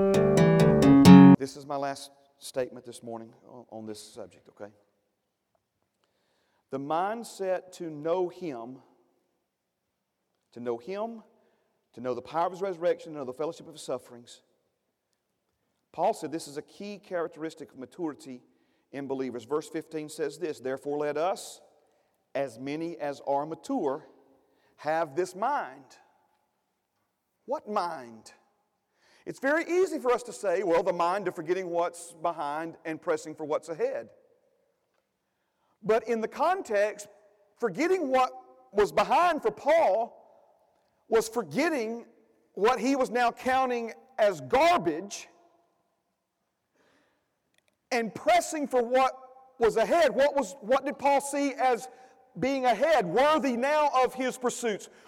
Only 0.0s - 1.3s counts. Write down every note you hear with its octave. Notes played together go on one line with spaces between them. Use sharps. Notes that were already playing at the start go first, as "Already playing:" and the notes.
Already playing: G3
D2
E3
D2
C#3
C#3 F#3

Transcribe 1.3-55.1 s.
This is my last statement this morning on this subject, okay? The mindset to know Him, to know Him, to know the power of His resurrection, to know the fellowship of His sufferings, Paul said this is a key characteristic of maturity in believers. Verse 15 says this Therefore, let us, as many as are mature, have this mind. What mind? It's very easy for us to say, well, the mind of forgetting what's behind and pressing for what's ahead. But in the context, forgetting what was behind for Paul was forgetting what he was now counting as garbage and pressing for what was ahead. What, was, what did Paul see as being ahead? Worthy now of his pursuits,